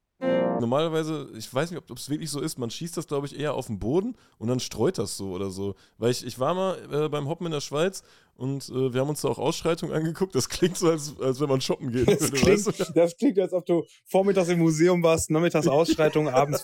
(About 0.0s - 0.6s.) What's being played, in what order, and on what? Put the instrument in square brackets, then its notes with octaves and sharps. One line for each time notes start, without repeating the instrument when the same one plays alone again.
[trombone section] C2 A#2 F3 A#3 [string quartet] C4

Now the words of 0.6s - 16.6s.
Normalerweise, ich weiß nicht, ob es wirklich so ist, man schießt das, glaube ich, eher auf den Boden und dann streut das so oder so. Weil ich, ich war mal äh, beim Hoppen in der Schweiz und äh, wir haben uns da auch Ausschreitungen angeguckt. Das klingt so, als, als wenn man shoppen geht. Das, klingt, weißt das klingt, als ob du vormittags im Museum warst, nachmittags Ausschreitung, abends